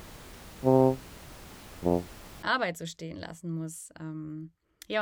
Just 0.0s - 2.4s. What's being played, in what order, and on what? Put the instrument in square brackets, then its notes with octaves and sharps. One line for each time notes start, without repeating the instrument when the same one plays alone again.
[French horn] C3
F2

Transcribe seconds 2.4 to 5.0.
Arbeit so stehen lassen muss? Ähm, ja,